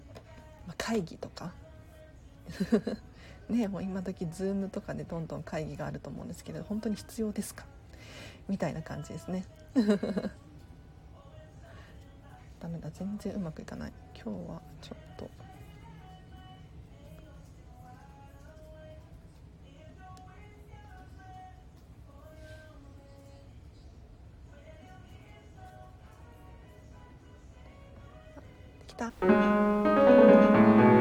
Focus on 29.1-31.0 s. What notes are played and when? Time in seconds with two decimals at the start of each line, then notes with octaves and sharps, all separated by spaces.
29.22 F#3
29.29 G#3
29.85 D#4
29.96 C#4
30.07 B3
30.18 A3
30.29 G#3
30.54 A2
30.78 B2